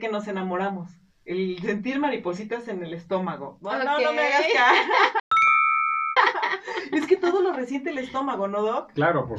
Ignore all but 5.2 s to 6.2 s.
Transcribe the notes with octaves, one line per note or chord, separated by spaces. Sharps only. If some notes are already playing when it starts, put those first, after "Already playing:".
E6
C#7
D7
D#6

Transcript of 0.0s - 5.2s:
que nos enamoramos. El sentir maripositas en el estómago. No, no, no me hagas